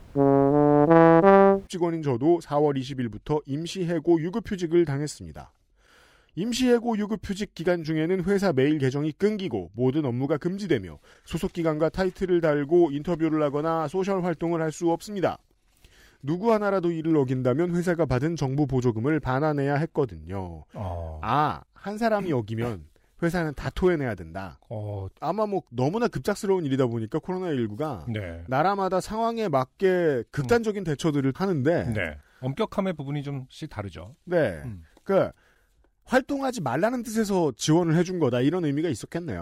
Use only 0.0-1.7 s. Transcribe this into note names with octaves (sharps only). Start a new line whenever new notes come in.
C#3
D3
E3
G3